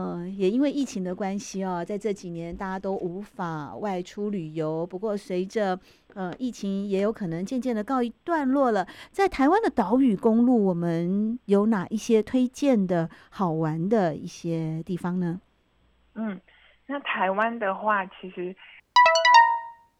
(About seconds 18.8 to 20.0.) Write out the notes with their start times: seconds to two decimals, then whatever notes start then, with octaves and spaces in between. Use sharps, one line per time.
18.96 B5
19.06 E5
19.15 F#6
19.25 B5
19.34 A#5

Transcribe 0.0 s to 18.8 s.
也因为疫情的关系啊，在这几年大家都无法外出旅游。不过，随着呃疫情也有可能渐渐的告一段落了，在台湾的岛屿公路，我们有哪一些推荐的好玩的一些地方呢？嗯，那台湾的话，其实